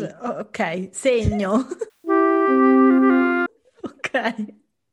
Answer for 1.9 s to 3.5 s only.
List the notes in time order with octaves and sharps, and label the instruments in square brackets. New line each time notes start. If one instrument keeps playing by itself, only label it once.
[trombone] E4 [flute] G4
[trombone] C4
[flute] F4
G4
F4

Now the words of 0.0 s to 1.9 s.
Ok, segno.